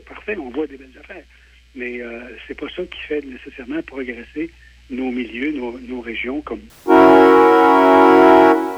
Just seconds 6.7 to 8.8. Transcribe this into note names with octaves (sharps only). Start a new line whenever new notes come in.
C#4 E4 F#4 A#4